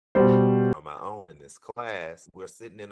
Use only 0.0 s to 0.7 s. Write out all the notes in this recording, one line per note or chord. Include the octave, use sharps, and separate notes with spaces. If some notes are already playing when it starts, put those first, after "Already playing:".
B2 G3 C5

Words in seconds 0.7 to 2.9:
on my own in this class, we're sitting in